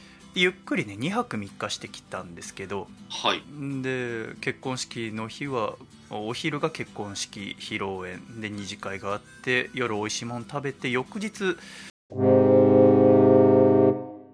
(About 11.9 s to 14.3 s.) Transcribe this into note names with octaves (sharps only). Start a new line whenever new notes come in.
G#2 C3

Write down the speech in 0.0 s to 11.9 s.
でゆっくりね2泊3日してきたんですけどはい。で結婚式の日はお昼が結婚式披露宴で二次会があって夜おいしいもん食べて翌日